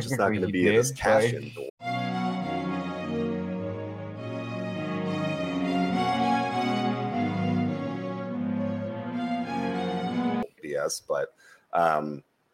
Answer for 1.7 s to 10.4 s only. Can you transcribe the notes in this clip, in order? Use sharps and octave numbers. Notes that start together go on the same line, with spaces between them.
B2 F#3 C#4 F5
F#5
F2 D#3 F#3 C#4 F5
D#5
F#2 D#3 F#3 A#3
C#5
G#2 D#3 G#3
A#2 F#3 C#4 D#5
G#2 D#3 F#3 C#4
D#5
F2 C#3 F#3
F5
B2 A#3 C#4 F#5
G#5
B2 G#3 C#4 F#5
G#2 D#3 F#3 B3 F5
A#2 F#3 C#4 C#5
G#2 F3 G#3 B3
C#5
A#2 F3 B3
F5
F#2 C#3 F3 A#3 G#5
F#5
A#2 G#3 B3